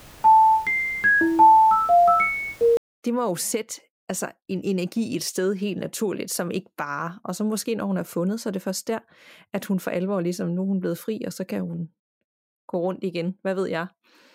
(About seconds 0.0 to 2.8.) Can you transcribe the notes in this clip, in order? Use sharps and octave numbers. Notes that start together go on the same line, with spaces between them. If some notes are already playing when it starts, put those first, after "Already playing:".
A5
C7
G#6
E4
A5
E6
F5
E6
C#7
A#4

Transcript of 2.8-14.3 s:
De må jo sætte altså, en energi et sted helt naturligt, som ikke bare, og så måske når hun er fundet, så er det først der, at hun for alvor ligesom, nu er hun blevet fri, og så kan hun gå rundt igen, hvad ved jeg.